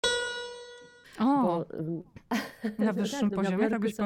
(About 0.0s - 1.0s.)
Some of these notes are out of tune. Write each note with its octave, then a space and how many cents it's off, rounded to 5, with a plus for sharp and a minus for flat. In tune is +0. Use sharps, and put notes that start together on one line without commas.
B4 -35